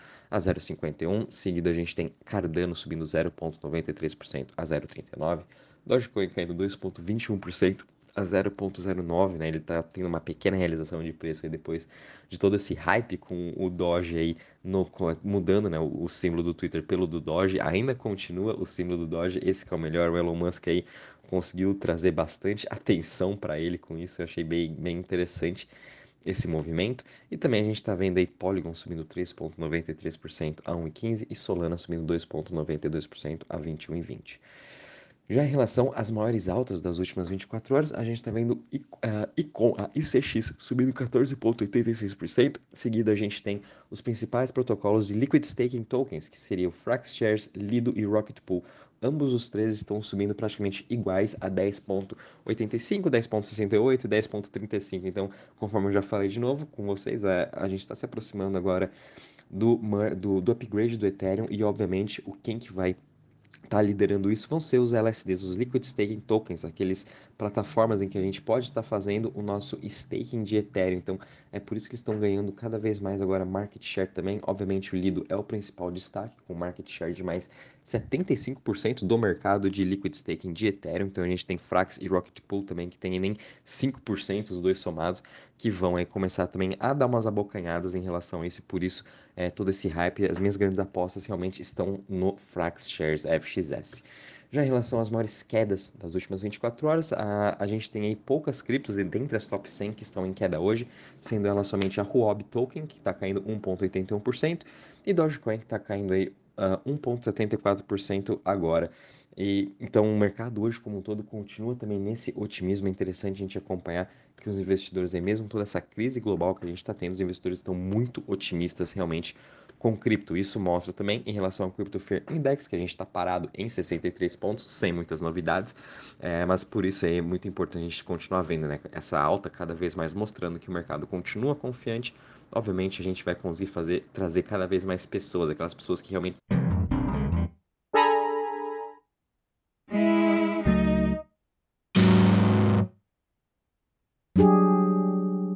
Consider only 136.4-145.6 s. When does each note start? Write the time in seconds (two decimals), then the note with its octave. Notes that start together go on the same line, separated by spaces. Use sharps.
136.51 C3 E3 F3 G3
136.70 F2 G#2
136.90 D#1 C2 C4 D4
137.11 C2 D3 F#3 G#3
137.32 E2 G3
137.93 D4 G#4 A4 G#5 A#5 B5
139.91 G#3 E4
140.66 C#2 F#3 A3 D#4
141.96 G#2 F#3
144.36 F#3 G3 D4 G4 G#4